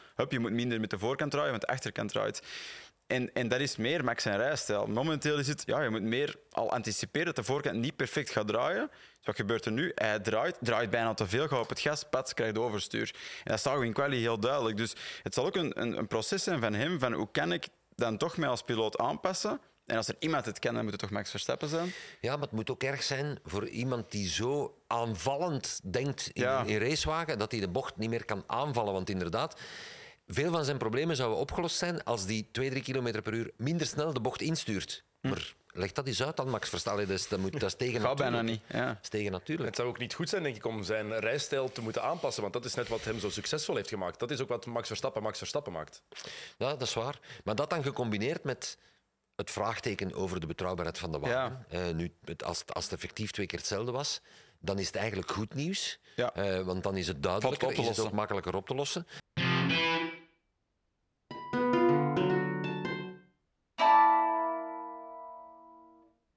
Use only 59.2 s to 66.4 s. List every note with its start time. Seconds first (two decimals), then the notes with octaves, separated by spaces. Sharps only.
59.38 C3 F3
59.70 E4 B4
61.31 B5
61.53 B3
61.73 F4
61.89 D3
62.17 F#3
62.30 F#4
62.64 A5
62.85 C5
63.78 A#3 E4 D5 A5